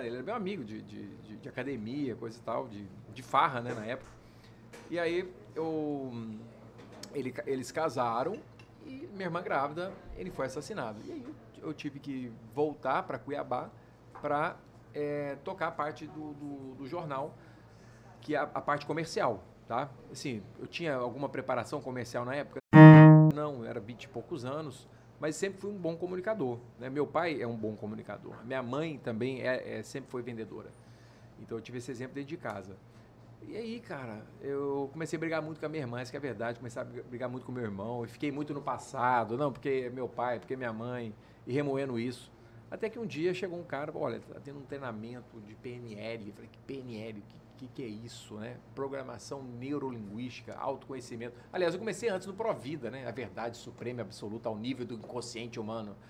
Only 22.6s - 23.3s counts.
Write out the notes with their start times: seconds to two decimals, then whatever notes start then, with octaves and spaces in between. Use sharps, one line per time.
22.74 D#3